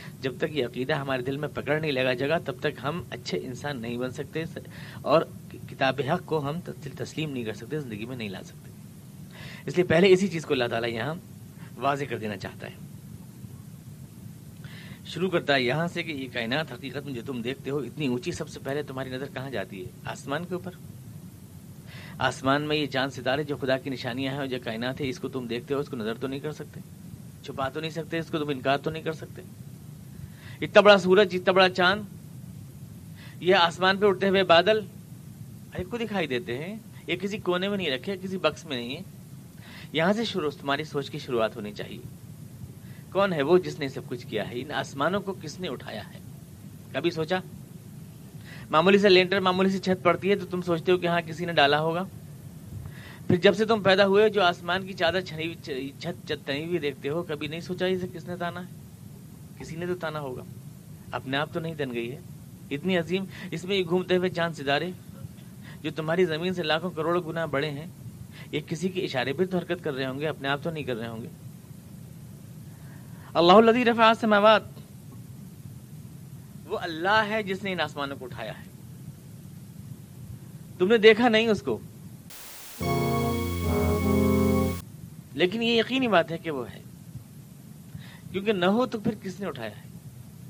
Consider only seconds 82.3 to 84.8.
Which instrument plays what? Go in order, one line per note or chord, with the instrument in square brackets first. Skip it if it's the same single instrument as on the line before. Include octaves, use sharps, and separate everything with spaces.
[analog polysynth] F2 C#6 [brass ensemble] A#2 A#3 [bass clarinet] C#3
[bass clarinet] E2 [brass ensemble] D#3 G#3
[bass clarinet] C3 [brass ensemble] G#3 C4